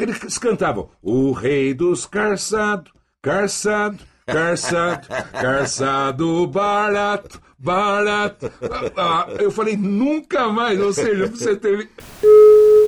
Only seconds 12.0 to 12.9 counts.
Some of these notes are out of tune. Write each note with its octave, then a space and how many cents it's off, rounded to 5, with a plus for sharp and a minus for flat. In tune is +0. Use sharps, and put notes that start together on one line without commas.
G#4 +40